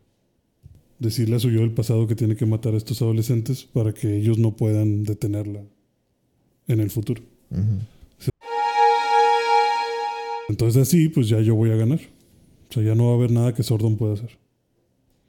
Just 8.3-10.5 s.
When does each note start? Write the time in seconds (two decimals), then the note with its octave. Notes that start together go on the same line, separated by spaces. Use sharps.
8.47 A#4 G#5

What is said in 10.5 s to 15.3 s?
Entonces así, pues ya yo voy a ganar. O sea, ya no va a haber nada que Sordon pueda hacer.